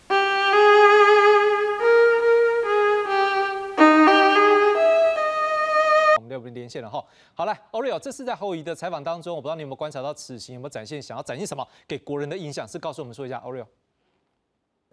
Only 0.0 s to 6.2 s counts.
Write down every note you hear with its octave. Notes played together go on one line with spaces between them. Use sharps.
G4
G#4
A#4
A#4
G#4
G4
D#4
G4
G#4
E5
D#5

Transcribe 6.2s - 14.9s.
我们要不连线了哈？好来，欧瑞欧，这次在侯友谊的采访当中，我不知道你有没有观察到此行有没有展现想要展现什么给国人的印象，是告诉我们说一下，欧瑞欧。